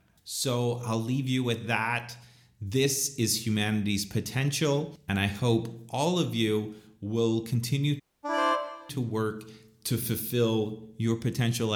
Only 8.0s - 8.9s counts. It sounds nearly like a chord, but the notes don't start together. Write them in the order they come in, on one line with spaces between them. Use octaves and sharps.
D4 E4 D5 C5